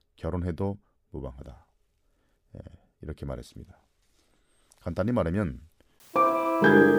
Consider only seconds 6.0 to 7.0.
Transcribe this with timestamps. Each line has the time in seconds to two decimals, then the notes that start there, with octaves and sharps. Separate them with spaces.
6.16 E4 C5 D6
6.62 G1 G#3 G#4 A#4 G6 G#6